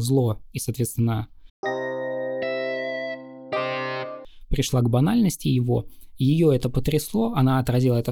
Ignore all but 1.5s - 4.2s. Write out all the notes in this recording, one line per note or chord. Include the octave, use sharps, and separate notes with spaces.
C3 E4 G4 D#5 A#6
E5
D4 G4 A4 C5 D#5 G5 D6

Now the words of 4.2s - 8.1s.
пришла к банальности его– ее это потрясло, она отразила это